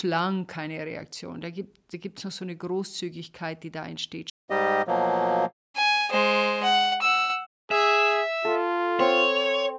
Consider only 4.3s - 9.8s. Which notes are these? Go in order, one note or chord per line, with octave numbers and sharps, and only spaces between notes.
G#2 G3 G4 D#5
B2 F3 F#3 A#3
G#5
G#3 C5
F#5
F#5 E6
G#4 E5
F4 A4
C4 C#5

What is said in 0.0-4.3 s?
es lang keine Reaktion. Da gibt es noch so eine Großzügigkeit, die da entsteht.